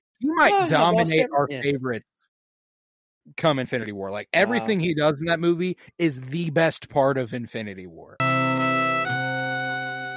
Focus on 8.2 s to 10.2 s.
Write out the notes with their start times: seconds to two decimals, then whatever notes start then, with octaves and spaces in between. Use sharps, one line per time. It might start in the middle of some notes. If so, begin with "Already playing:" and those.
Already playing: C3 E3 E5
8.59 E5
9.09 C3 F#5